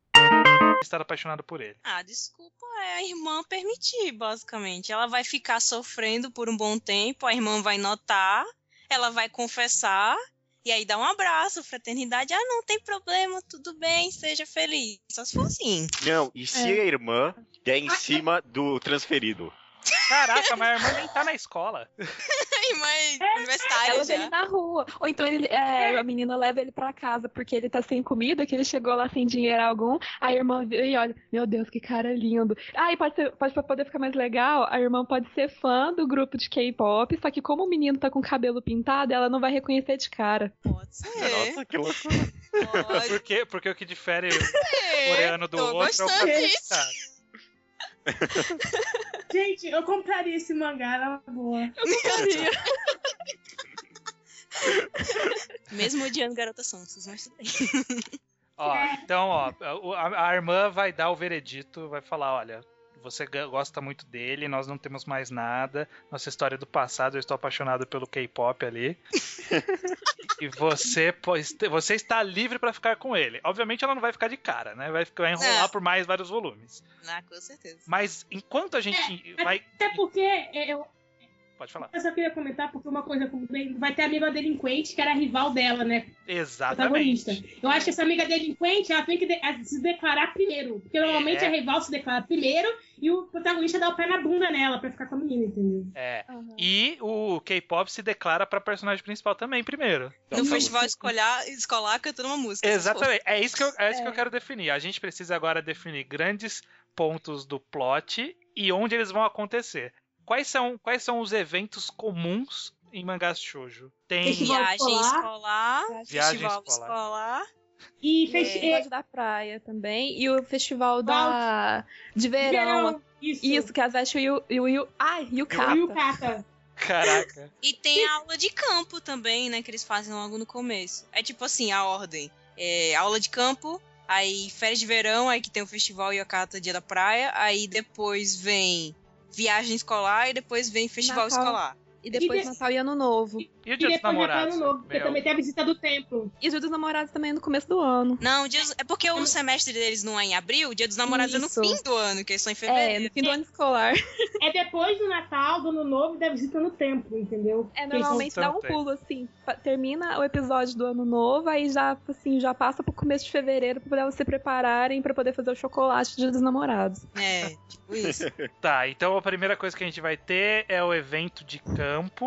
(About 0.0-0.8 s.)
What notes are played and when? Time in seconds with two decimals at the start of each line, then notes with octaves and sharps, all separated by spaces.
0.15 D3 A#4 A#5
0.31 A3 D#4
0.45 D3 C5 C6
0.61 A3 D#4